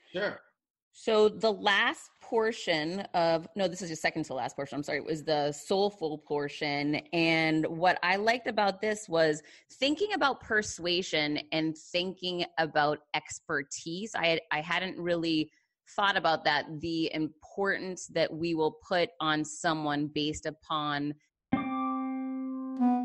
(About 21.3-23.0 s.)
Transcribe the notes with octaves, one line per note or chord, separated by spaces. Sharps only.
C4 D6
B3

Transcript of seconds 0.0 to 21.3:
Sure. So the last portion of no, this is the second to last portion. I'm sorry, it was the soulful portion. And what I liked about this was thinking about persuasion and thinking about expertise. I I hadn't really thought about that the importance that we will put on someone based upon